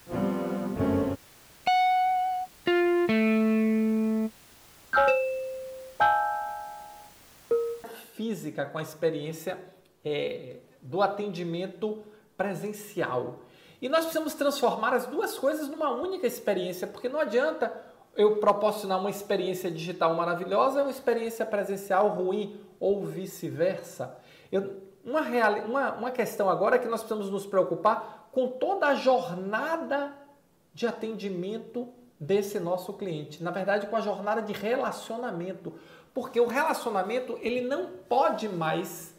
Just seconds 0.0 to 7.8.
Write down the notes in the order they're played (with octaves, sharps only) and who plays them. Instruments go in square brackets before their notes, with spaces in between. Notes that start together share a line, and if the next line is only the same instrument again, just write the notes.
[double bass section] F3 G3 B3 C4
G1 F#2 A3 C4 C#4
[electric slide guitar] F#5
F4
A3
[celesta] C#5 G#5 E6 F6 G6
C5 E7
D#5 F5 G#5 A5 E6 G6
A#4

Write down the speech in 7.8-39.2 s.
física, com a experiência é, do atendimento presencial. E nós precisamos transformar as duas coisas numa única experiência, porque não adianta eu proporcionar uma experiência digital maravilhosa, uma experiência presencial ruim ou vice-versa. Uma, uma, uma questão agora é que nós precisamos nos preocupar com toda a jornada de atendimento desse nosso cliente. Na verdade, com a jornada de relacionamento. Porque o relacionamento ele não pode mais